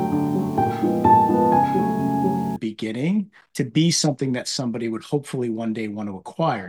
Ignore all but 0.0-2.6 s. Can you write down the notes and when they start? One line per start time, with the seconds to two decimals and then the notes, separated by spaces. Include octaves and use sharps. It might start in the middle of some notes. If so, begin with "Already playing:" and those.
Already playing: D3 F#3 A3 G5
0.12 D3
0.34 F#3 A3
0.58 A#2 G5
0.82 F3 G#3 B3
1.04 A#2 A5
1.29 F3 G#3 B3
1.52 C#3 G#5
1.75 F#3 A3
1.99 C#3
2.21 F#3 A3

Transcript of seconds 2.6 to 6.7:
beginning to be something that somebody would hopefully one day want to acquire.